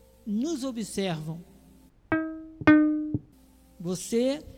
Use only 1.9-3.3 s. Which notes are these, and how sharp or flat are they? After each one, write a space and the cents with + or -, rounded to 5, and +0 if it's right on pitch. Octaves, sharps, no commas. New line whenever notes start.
D#4 +40
D#4 -40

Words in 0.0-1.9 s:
nos observam.